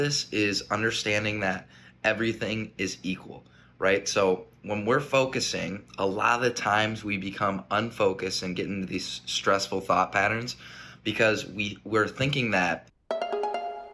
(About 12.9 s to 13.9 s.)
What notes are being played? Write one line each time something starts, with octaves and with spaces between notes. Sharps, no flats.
E5
F5
G#4
G#5
F5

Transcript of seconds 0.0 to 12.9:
this is understanding that everything is equal, right? So when we're focusing, a lot of the times we become unfocused and get into these stressful thought patterns because we we're thinking that